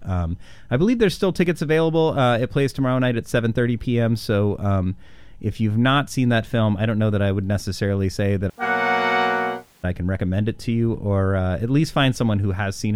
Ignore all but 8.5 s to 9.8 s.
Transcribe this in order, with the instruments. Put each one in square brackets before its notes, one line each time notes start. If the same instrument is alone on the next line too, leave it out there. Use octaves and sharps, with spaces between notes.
[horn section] B2 F#3 A#3 F#5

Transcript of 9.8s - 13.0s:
I can recommend it to you, or uh, at least find someone who has seen